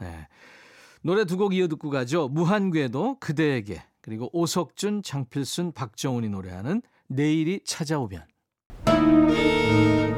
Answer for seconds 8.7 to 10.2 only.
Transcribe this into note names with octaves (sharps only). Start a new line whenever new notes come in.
D#2 D#4 E4
A4 A#4
A2 D#4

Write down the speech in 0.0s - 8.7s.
네. 노래 두 곡 이어 듣고 가죠. 무한궤도 그대에게. 그리고 오석준, 장필순, 박정훈이 노래하는 내일이 찾아오면.